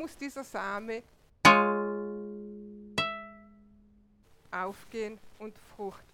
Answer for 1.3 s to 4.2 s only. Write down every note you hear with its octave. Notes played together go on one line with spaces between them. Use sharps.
G#3 F4 C#5
E5